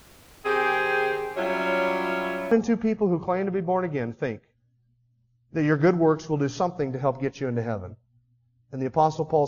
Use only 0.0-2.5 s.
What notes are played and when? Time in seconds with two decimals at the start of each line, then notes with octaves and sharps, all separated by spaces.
0.44 D#3 C4 G4 G#4
1.36 F#3 G3 C#4 E4 F4 C#5